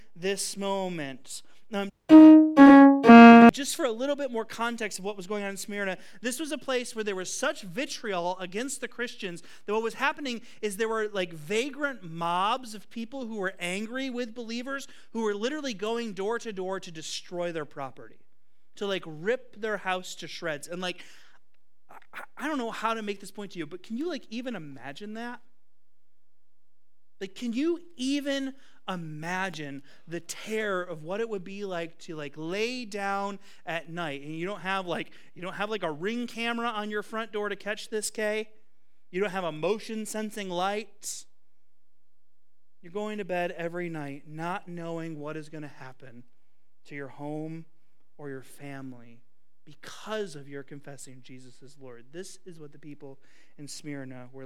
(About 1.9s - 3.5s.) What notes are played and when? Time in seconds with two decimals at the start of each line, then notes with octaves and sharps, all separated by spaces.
2.10 D#4
2.58 C#4
3.06 A#3